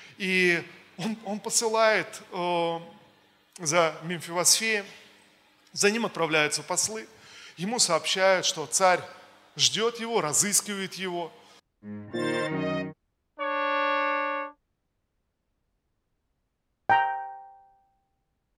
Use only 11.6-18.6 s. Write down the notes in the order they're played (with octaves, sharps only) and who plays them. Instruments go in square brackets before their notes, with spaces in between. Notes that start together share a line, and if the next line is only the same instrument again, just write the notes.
[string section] G#2
[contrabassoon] A#2 [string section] D#3 [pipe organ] C5 A6
[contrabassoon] F#2 [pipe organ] D#5
[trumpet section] D4 C#5
[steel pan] G5 A#5